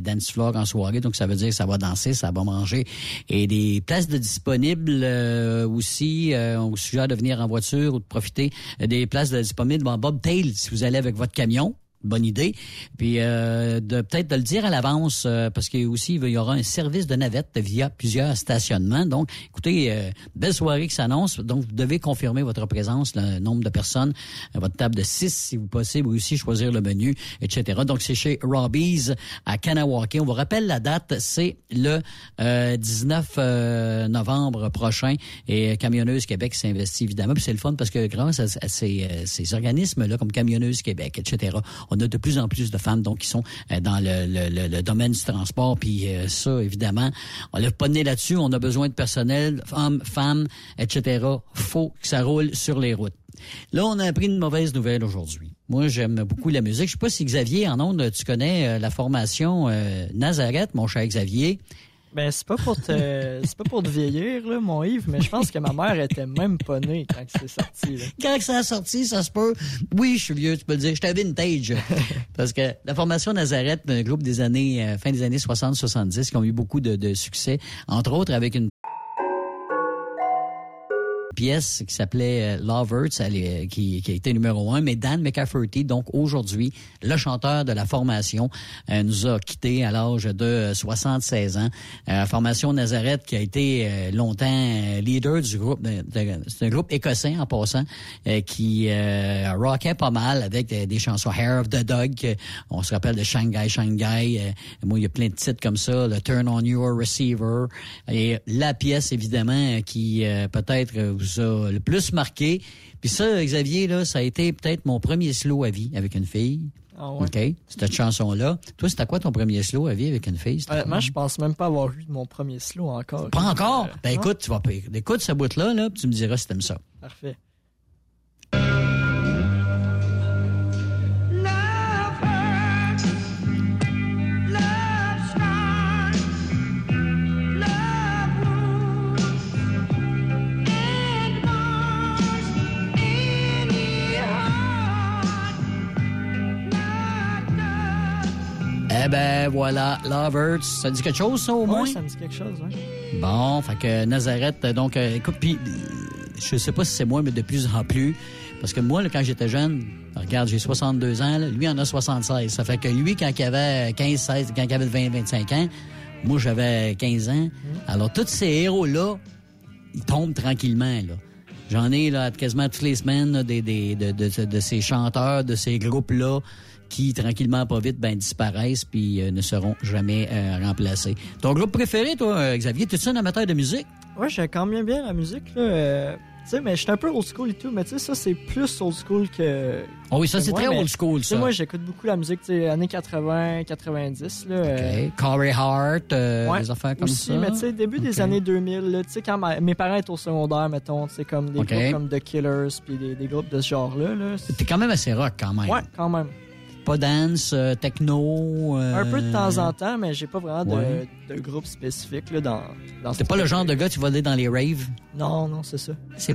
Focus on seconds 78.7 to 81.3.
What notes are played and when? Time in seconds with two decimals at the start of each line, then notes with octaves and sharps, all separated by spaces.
78.84 A5 A#5
79.17 C#4 E4 F#4 C#5 G#5 A#5
79.69 D#4 B4 C5 C#6
80.17 E5 F#5 C6
80.90 G#4 C5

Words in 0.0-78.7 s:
dance floor en soirée. Donc, ça veut dire que ça va danser, ça va manger. Et des places de disponibles euh, aussi. Euh, on vous de venir en voiture ou de profiter des places de disponibles en bobtail si vous allez avec camion bonne idée. Puis euh, de peut-être de le dire à l'avance euh, parce qu'il aussi il y aura un service de navette via plusieurs stationnements. Donc, écoutez, euh, belle soirée qui s'annonce. Donc, vous devez confirmer votre présence, le nombre de personnes, votre table de 6 si vous possible, ou aussi choisir le menu, etc. Donc, c'est chez Robbie's à Kanawake. On vous rappelle la date, c'est le 19 novembre prochain. Et Camionneuse Québec s'investit évidemment. Puis c'est le fun parce que grâce à, ces, ces organismes-là comme Camionneuse Québec, etc., a de plus en plus de femmes donc qui sont euh, dans le, domaine du transport. Puis euh, ça, évidemment, on lève pas de nez là-dessus. On a besoin de personnel, femmes, femmes, etc. Faut que ça roule sur les routes. Là, on a appris une mauvaise nouvelle aujourd'hui. Moi, j'aime beaucoup la musique. Je sais pas si Xavier, en ondes, tu connais euh, la formation Nazareth, mon cher Xavier. Ben, c'est pas pour te, c'est pas pour te vieillir, là, mon Yves, mais je pense que ma mère était même pas née quand c'est sorti, là. Quand ça a sorti, ça se peut. Oui, je suis vieux, tu peux le dire. J'étais vintage. Parce que la formation Nazareth, un groupe des années, euh, fin des années 60-70, qui ont eu beaucoup de, de, succès. Entre autres, avec une